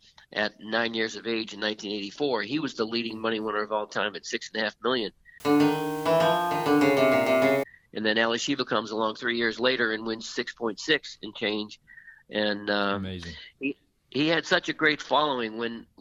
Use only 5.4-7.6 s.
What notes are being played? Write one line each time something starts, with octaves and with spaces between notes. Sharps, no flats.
D3
D#3
E3
F3
D#3
D3
C#3
C3
A#2
C3
C#3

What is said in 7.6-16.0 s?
And then Alysheba comes along three years later and wins 6.6 and change. And uh, Amazing. he he had such a great following when